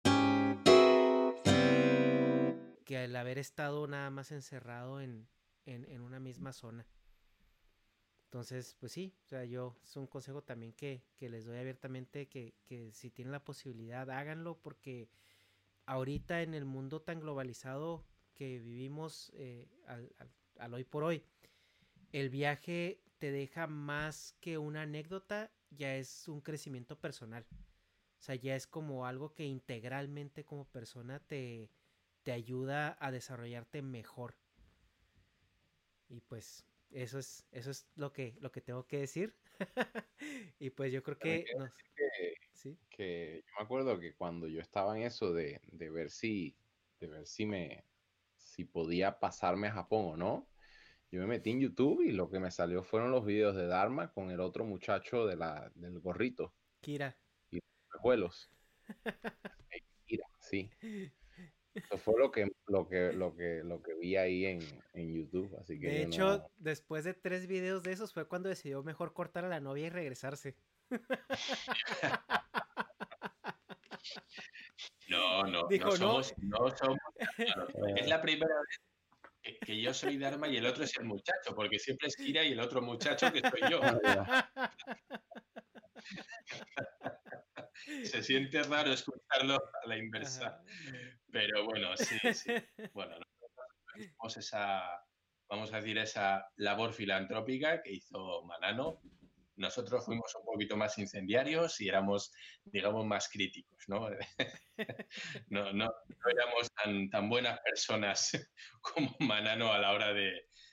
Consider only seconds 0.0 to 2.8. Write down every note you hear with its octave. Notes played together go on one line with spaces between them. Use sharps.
G#2 C#4 G4
C4 F#4 G#4 A#4 B4 E5
C#3 G3 B3 C4 E4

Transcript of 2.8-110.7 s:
al haber estado nada más encerrado en, en, una misma zona. Entonces, pues sí, o sea, yo es un consejo también que, que les doy abiertamente que, que, si tienen la posibilidad, háganlo porque ahorita en el mundo tan globalizado que vivimos eh, al, al hoy por hoy, el viaje te deja más que una anécdota ya es un crecimiento personal. O sea, ya es como algo que integralmente como persona te, te ayuda a desarrollarte mejor. Y pues eso es, eso es lo que, lo que tengo que decir. y pues yo creo que, ¿Sí? que yo me acuerdo que cuando yo estaba en eso de, de ver si, de ver si me, si podía pasarme a Japón o no, yo me metí en YouTube y lo que me salió fueron los videos de Dharma con el otro muchacho de la, del gorrito. Kira. Y los Kira, sí. Eso fue lo que, lo que, lo que, lo que vi ahí en, en YouTube. Así que de hecho, después de tres videos de esos fue cuando decidió mejor cortar a la novia y regresarse. No, no, Dijo, no somos, no. no somos. Es la primera vez que, yo soy Dharma y el otro es el muchacho, porque siempre es Kira y el otro muchacho que soy yo. Se siente raro escucharlo a la inversa. Pero bueno, sí, sí. Bueno, nosotros esa, vamos a decir, esa labor filantrópica que hizo Manano nosotros fuimos un poquito más incendiarios y éramos, digamos, más críticos, ¿no? no, no, éramos tan, tan, buenas personas como Manano a la hora de,